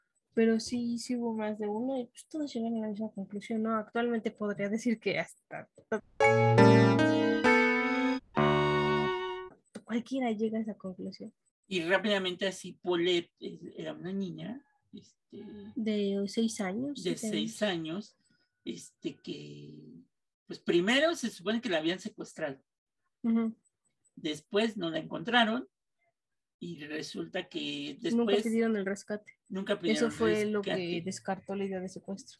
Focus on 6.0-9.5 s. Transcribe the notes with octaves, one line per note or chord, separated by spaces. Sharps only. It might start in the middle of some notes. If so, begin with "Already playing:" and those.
A#2 A4 C#5 G#5 C#7
G3 A3 C#4 A#4 A5
D#4 B5
B3 A4 G6 A6 C#7
C4 D#6 G#6
D2 F#4 A#5